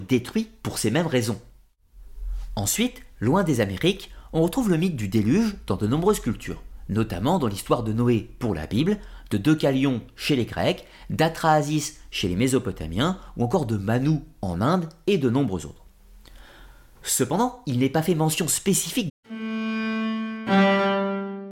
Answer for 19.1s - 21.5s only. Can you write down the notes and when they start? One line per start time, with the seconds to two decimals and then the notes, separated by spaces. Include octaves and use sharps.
19.29 A3
20.48 G3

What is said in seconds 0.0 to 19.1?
détruits pour ces mêmes raisons. Ensuite, loin des Amériques, on retrouve le mythe du déluge dans de nombreuses cultures notamment dans l'histoire de Noé pour la Bible, de Deucalion chez les Grecs, d'Atrahasis chez les Mésopotamiens, ou encore de Manu en Inde et de nombreux autres. Cependant, il n'est pas fait mention spécifique